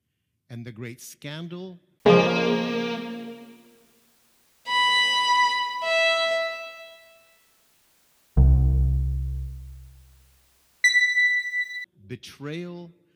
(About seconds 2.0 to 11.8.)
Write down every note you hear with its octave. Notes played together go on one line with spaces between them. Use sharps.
C#3 F3 G#3 A#3
B5
E5
C2
B6